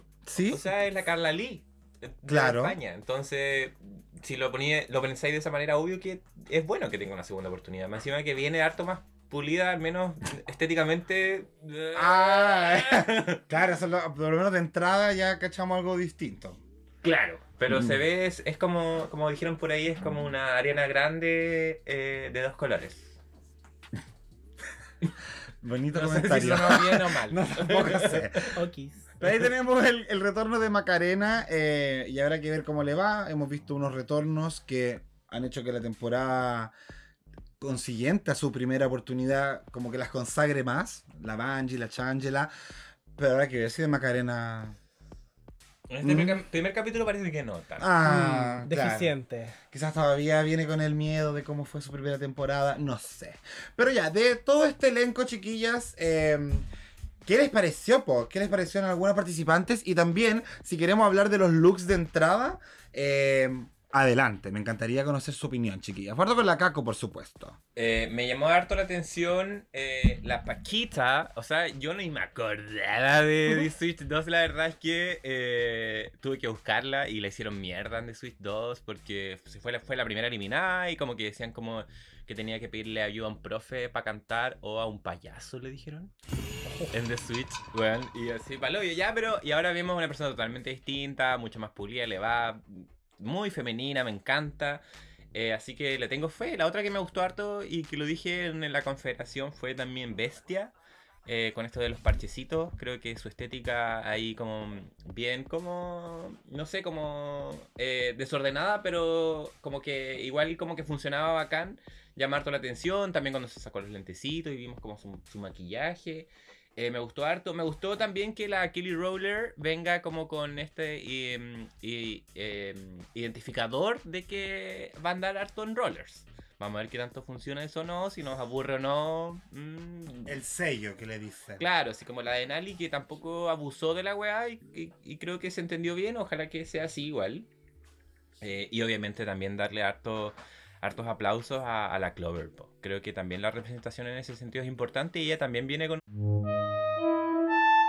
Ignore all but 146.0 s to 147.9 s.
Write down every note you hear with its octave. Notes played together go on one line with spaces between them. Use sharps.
G#2
D#5
E4
A5